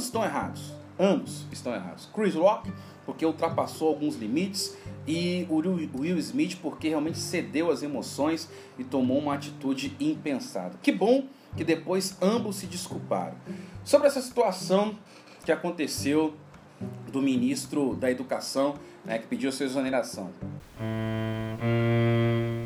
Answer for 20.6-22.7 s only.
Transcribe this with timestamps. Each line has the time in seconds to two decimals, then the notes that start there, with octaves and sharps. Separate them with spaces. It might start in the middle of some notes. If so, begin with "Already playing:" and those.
20.77 A2
21.59 A#2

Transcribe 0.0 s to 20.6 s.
estão errados. Ambos estão errados. Chris Rock porque ultrapassou alguns limites e o Will Smith porque realmente cedeu às emoções e tomou uma atitude impensada. Que bom que depois ambos se desculparam. Sobre essa situação que aconteceu do ministro da Educação, né, que pediu sua exoneração.